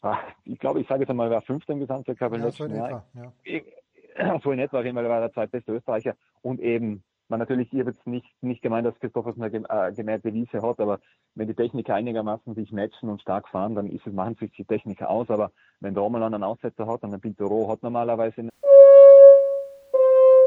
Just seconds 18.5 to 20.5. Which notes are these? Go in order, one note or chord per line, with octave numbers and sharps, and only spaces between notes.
C#5
C5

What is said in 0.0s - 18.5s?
ich glaube, ich sage jetzt einmal, er war Fünfter im Gesamtweltcup im Ja, so letzten in Jahr. etwa, ja. Ich- so in etwa, weil er war der zweitbeste Österreicher und eben, man natürlich, ich habe jetzt nicht, nicht gemeint, dass Christophersen eine äh, gemähte Wiese hat, aber wenn die Techniker einigermaßen sich matchen und stark fahren, dann ist es, machen sich die Techniker aus, aber wenn der mal einen Aussetzer hat, und ein Pintero hat normalerweise in